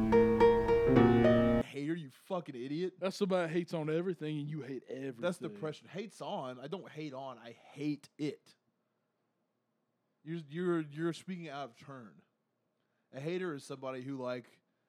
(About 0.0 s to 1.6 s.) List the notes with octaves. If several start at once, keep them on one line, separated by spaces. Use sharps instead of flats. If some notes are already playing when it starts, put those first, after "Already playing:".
Already playing: A2
A#4
A#4
A#4
C3
A#2 F#4
D#5